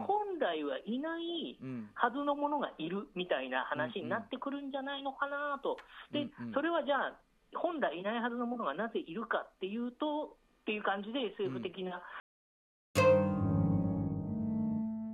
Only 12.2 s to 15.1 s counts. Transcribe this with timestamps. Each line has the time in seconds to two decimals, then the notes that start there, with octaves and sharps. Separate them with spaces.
12.95 G2 D#3 C5
13.33 G#1 F2 C#4
14.23 A3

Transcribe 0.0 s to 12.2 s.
本来はいないうん。はずのものがいるみたいな話になってくるんじゃないのかなと、でそれはじゃあ、本来いないはずのものがなぜいるかっていうと、っていう感じで SF 的な